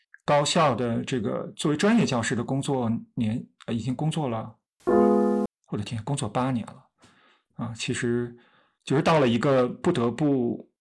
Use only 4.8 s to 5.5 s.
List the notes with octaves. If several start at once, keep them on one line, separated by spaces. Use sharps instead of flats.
G#3 B3 F4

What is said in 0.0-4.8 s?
高校的这个作为专业教师的工作年已经工作了，